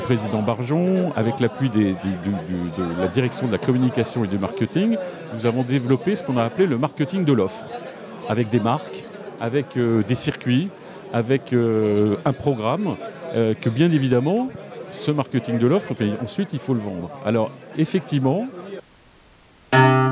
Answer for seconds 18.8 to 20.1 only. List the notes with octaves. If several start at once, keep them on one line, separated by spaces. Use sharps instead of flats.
C3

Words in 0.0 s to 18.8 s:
président Barjon, avec l'appui de la direction de la communication et du marketing, nous avons développé ce qu'on a appelé le marketing de l'offre, avec des marques, avec euh, des circuits, avec un programme que bien évidemment, ce marketing de l'offre, puis ensuite il faut le vendre. Alors effectivement,